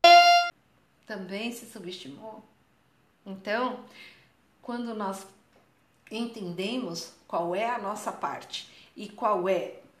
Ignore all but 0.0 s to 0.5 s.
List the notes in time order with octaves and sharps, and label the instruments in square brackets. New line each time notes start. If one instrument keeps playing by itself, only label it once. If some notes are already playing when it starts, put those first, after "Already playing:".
[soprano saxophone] F5